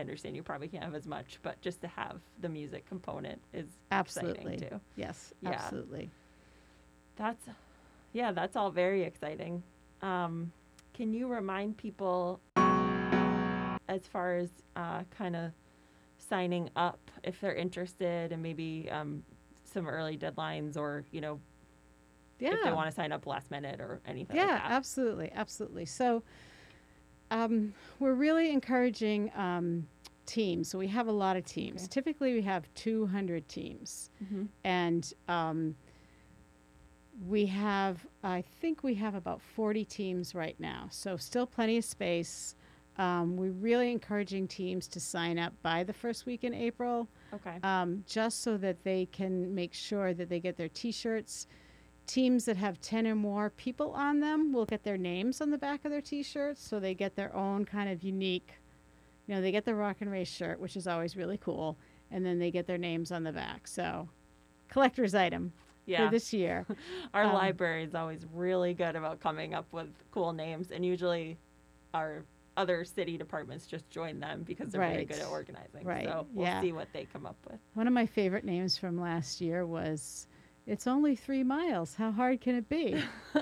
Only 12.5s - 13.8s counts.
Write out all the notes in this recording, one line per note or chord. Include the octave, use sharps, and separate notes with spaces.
C#2 B2 F#3 C#6
C#2 B2 F#3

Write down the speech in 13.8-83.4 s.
as far as uh, kind of signing up if they're interested and maybe um, some early deadlines or, you know, Yeah. if they want to sign up last minute or anything yeah, like that? absolutely, absolutely. So, um, we're really encouraging um, teams. So we have a lot of teams. Okay. Typically, we have 200 teams, Mhm. and um, we have, I think, we have about 40 teams right now. So still plenty of space. Um, we're really encouraging teams to sign up by the first week in April Okay. um, just so that they can make sure that they get their t-shirts teams that have 10 or more people on them will get their names on the back of their t-shirts so they get their own kind of unique you know they get the rock and race shirt which is always really cool and then they get their names on the back so collector's item Yeah. for this year. Our Um, library is always really good about coming up with cool names, and usually our other city departments just join them because they're very Right. good at organizing. Right, So we'll yeah. see what they come up with. One of my favorite names from last year was It's Only Three Miles. How hard can it be?